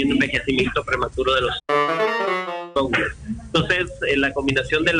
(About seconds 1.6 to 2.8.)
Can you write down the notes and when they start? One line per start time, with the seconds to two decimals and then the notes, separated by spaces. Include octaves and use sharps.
1.69 D3
1.88 E3
1.99 A3
2.07 A#3
2.19 G3
2.27 F#3
2.47 F3